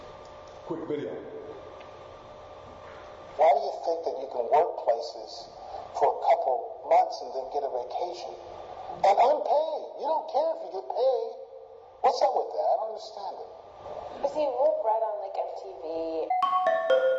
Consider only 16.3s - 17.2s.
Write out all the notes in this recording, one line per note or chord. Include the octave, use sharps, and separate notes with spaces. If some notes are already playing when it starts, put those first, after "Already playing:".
Already playing: F#5
C#6
E5
C5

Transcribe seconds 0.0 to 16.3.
Quick video. Why do you think that you can work places for a couple months and then get a vacation? And unpaid. You don't care if you get paid. What's up with that? I don't understand it. But see, we've read on like MTV